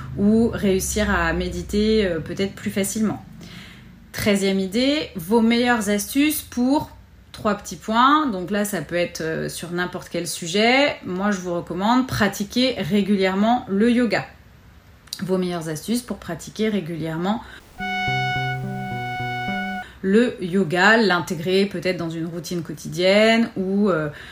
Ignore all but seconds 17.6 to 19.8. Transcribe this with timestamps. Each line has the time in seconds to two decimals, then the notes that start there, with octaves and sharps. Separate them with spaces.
17.80 G3 F#5
18.07 C3
18.36 C3
18.63 G3 F#5
18.91 B2
19.20 B2
19.48 G3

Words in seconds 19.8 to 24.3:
le yoga, l'intégrer peut-être dans une routine quotidienne ou euh,